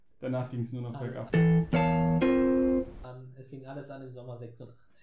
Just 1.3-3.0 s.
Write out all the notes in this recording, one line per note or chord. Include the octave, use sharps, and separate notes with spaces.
E3 A4
E2 A#4 C#5 F5 A5
C4 F4 A#4 C5